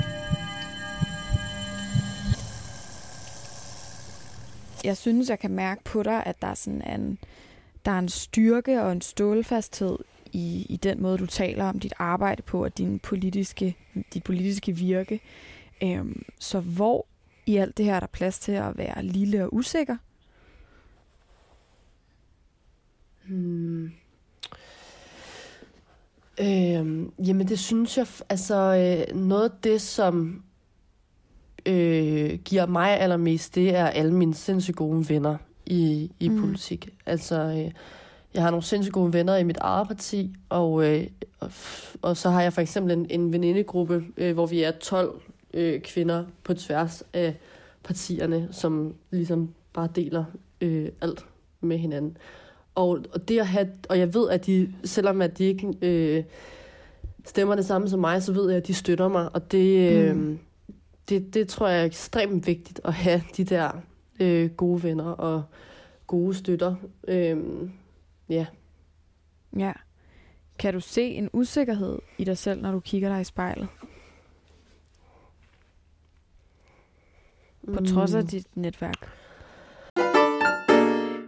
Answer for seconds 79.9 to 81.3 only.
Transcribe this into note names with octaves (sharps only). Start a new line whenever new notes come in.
F4 B4 F5
D4 A4 A5 B5 D6
A5 F6
B2 A#3 D4 G#4 A4